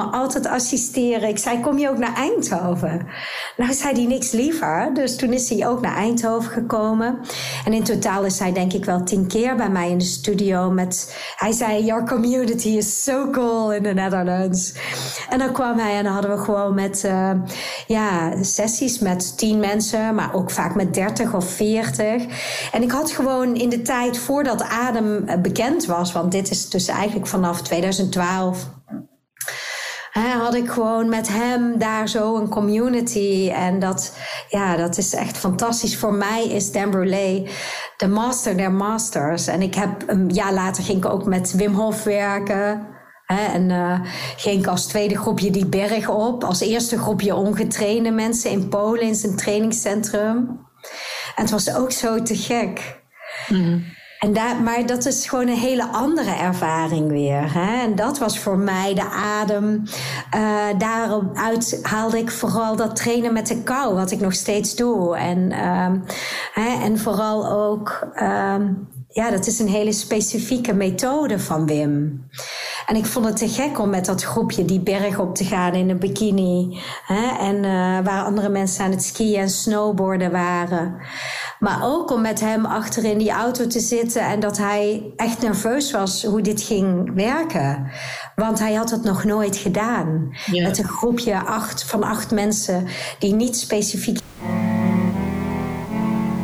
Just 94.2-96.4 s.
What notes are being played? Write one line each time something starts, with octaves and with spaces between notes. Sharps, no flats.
A2 F3 F#3
F#3
E2 B2 G3
F#2 C#3 E3 A3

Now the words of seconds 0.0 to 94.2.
me altijd assisteren. Ik zei, kom je ook naar Eindhoven? Nou zei hij niks liever. Dus toen is hij ook naar Eindhoven gekomen. En in totaal is hij denk ik wel tien keer bij mij in de studio. Met, hij zei, your community is so cool in the Netherlands. En dan kwam hij en dan hadden we gewoon met uh, ja, sessies met tien mensen, maar ook vaak met 30 of 40. En ik had gewoon in de tijd voordat Adem eh, bekend was, want dit is dus eigenlijk vanaf 2012 had ik gewoon met hem daar zo een community. En dat, ja, dat is echt fantastisch. Voor mij is Dan Brulé de master der masters. En ik heb een jaar later ging ik ook met Wim Hof werken. En uh, ging ik als tweede groepje die berg op. Als eerste groepje ongetrainde mensen in Polen in zijn trainingscentrum. En het was ook zo te gek. Mm. En daar, maar dat is gewoon een hele andere ervaring weer. Hè? En dat was voor mij de adem. Uh, daaruit haalde ik vooral dat trainen met de kou, wat ik nog steeds doe. En, uh, hè, en vooral ook, uh, ja, dat is een hele specifieke methode van Wim. En ik vond het te gek om met dat groepje die berg op te gaan in een bikini. Hè? En uh, waar andere mensen aan het skiën en snowboarden waren. Maar ook om met hem achter in die auto te zitten en dat hij echt nerveus was hoe dit ging werken. Want hij had het nog nooit gedaan. Met een groepje acht, van acht mensen die niet specifiek